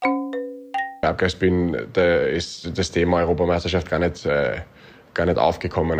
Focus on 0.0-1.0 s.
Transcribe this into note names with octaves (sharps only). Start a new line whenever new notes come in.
C#4 C5 F#5
B4
G5 A#6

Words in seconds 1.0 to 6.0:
ich abgereist bin, da ist das Thema Europameisterschaft gar nicht, äh, gar nicht aufgekommen.